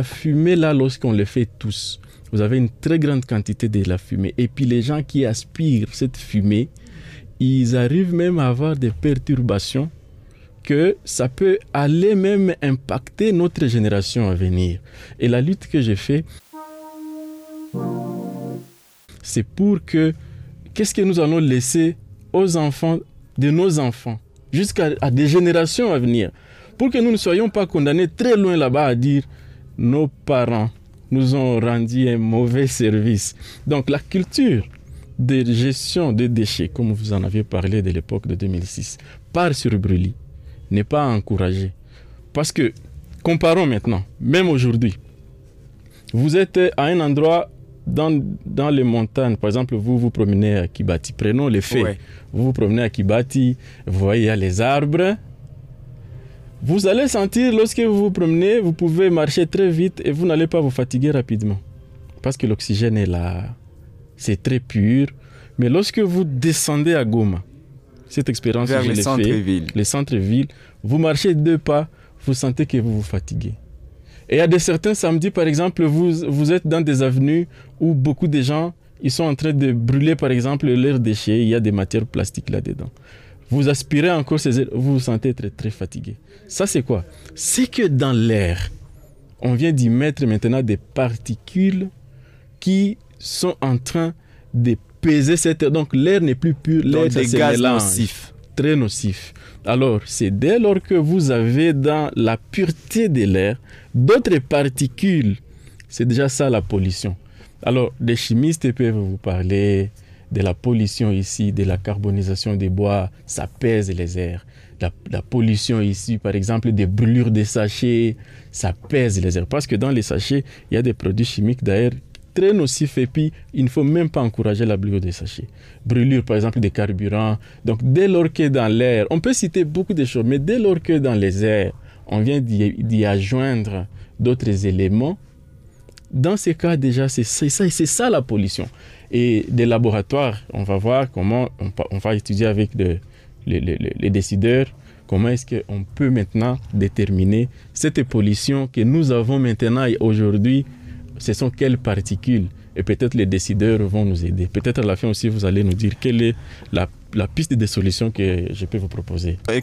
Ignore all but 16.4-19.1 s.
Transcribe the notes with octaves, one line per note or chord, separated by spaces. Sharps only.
D#4
C3 F3 F#3 A#3 D4 F4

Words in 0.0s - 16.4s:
fumée, là, lorsqu'on le fait tous, vous avez une très grande quantité de la fumée. Et puis les gens qui aspirent cette fumée, ils arrivent même à avoir des perturbations que ça peut aller même impacter notre génération à venir. Et la lutte que j'ai fait,